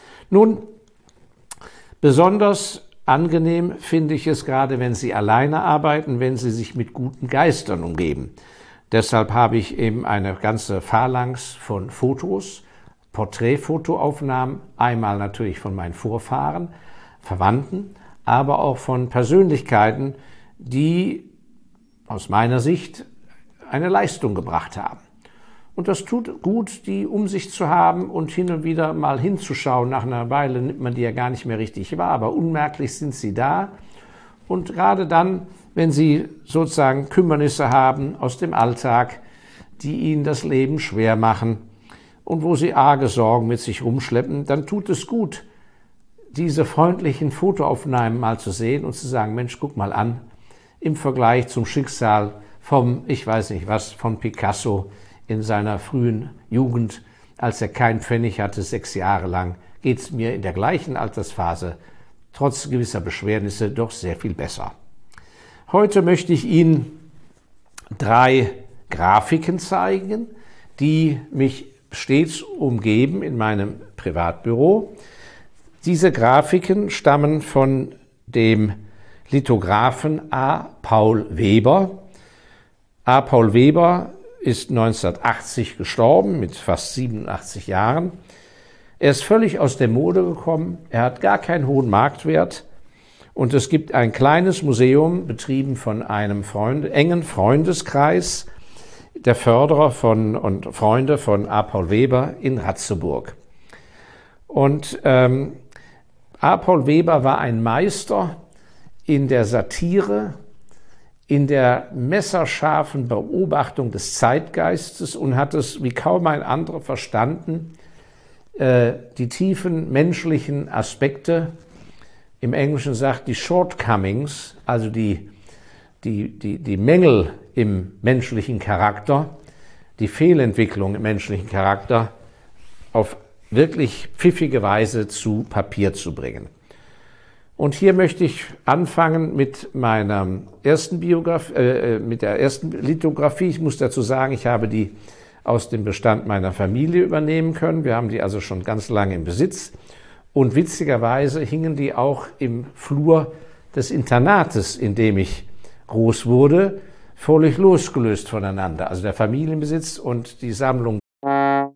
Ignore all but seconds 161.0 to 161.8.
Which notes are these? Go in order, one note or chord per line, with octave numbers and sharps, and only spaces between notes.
C#3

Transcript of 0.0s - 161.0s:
Nun, besonders angenehm finde ich es gerade, wenn Sie alleine arbeiten, wenn Sie sich mit guten Geistern umgeben. Deshalb habe ich eben eine ganze Phalanx von Fotos, Porträtfotoaufnahmen, einmal natürlich von meinen Vorfahren, Verwandten, aber auch von Persönlichkeiten, die aus meiner Sicht eine Leistung gebracht haben. Und das tut gut, die um sich zu haben und hin und wieder mal hinzuschauen. Nach einer Weile nimmt man die ja gar nicht mehr richtig wahr, aber unmerklich sind sie da. Und gerade dann, wenn sie sozusagen Kümmernisse haben aus dem Alltag, die ihnen das Leben schwer machen und wo Sie arge Sorgen mit sich rumschleppen, dann tut es gut, diese freundlichen Fotoaufnahmen mal zu sehen und zu sagen, Mensch, guck mal an, im Vergleich zum Schicksal vom, ich weiß nicht was, von Picasso in seiner frühen Jugend, als er kein Pfennig hatte, sechs Jahre lang, geht es mir in der gleichen Altersphase, trotz gewisser Beschwernisse, doch sehr viel besser. Heute möchte ich Ihnen drei Grafiken zeigen, die mich stets umgeben in meinem Privatbüro. Diese Grafiken stammen von dem Lithografen A. Paul Weber. A. Paul Weber ist 1980 gestorben mit fast 87 Jahren. Er ist völlig aus der Mode gekommen. Er hat gar keinen hohen Marktwert. Und es gibt ein kleines Museum, betrieben von einem Freund, engen Freundeskreis der Förderer von, und Freunde von A. Paul Weber in Ratzeburg. Und ähm, A. Paul Weber war ein Meister in der Satire, in der messerscharfen Beobachtung des Zeitgeistes und hat es wie kaum ein anderer verstanden, äh, die tiefen menschlichen Aspekte, im Englischen sagt die Shortcomings, also die, die, die, die Mängel im menschlichen Charakter, die Fehlentwicklung im menschlichen Charakter auf wirklich pfiffige Weise zu Papier zu bringen. Und hier möchte ich anfangen mit meiner ersten Biografie, äh, äh, mit der ersten Lithografie. Ich muss dazu sagen, ich habe die aus dem Bestand meiner Familie übernehmen können. Wir haben die also schon ganz lange im Besitz. Und witzigerweise hingen die auch im Flur des Internates, in dem ich groß wurde, völlig losgelöst voneinander. Also der Familienbesitz und die Sammlung